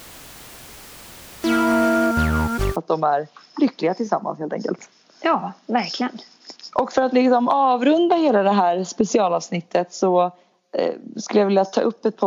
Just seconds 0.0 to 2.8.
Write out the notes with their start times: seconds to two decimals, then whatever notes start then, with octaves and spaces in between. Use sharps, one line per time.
1.44 A#3 E4
2.17 D#2
2.59 G1 G4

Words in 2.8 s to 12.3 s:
att de är lyckliga tillsammans helt enkelt. Ja, verkligen. Och för att liksom avrunda hela det här specialavsnittet så Eh, skulle jag vilja ta upp ett par